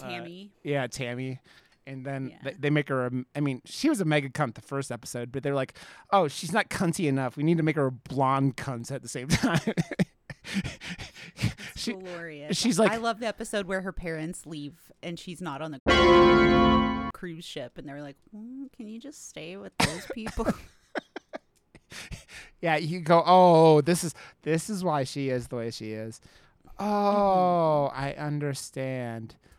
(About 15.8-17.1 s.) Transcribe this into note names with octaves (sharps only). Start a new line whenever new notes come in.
G#1 D2 C4 F4 B5 C#6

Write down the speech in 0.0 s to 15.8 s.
Uh, Tammy. yeah, Tammy. And then Yeah. they, they make her. A, I mean, she was a mega cunt the first episode, but they're like, "Oh, she's not cunty enough. We need to make her a blonde cunt at the same time." She, glorious. she's like- I love the episode where her parents leave and she's not on the